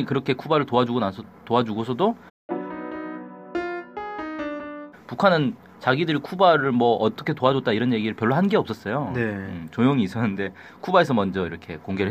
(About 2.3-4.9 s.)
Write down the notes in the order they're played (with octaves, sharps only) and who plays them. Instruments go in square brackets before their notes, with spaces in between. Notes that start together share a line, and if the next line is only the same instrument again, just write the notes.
[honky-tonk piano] F#3 B3 D4
[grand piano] D#4
D#4
F4
G#4
D#4
D4
D4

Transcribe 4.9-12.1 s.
북한은 자기들이 쿠바를 뭐 어떻게 도와줬다 이런 얘기를 별로 한게 없었어요. 네. 음, 조용히 있었는데 쿠바에서 먼저 이렇게 공개를